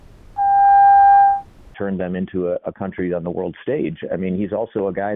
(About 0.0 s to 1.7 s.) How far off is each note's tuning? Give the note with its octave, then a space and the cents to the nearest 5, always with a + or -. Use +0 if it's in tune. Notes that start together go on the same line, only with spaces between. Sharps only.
G5 +30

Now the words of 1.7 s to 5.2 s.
turned them into a, a country on the world stage. I mean, he's also a guy